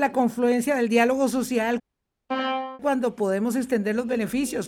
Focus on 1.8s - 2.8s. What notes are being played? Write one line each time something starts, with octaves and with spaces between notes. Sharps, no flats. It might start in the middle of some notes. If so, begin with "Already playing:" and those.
C4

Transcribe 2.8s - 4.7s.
cuando podemos extender los beneficios,